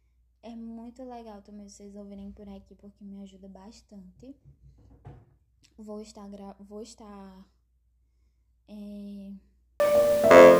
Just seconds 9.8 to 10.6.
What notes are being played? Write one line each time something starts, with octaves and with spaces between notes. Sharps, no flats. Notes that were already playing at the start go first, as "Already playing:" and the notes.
Already playing: D5
D5
E5
F2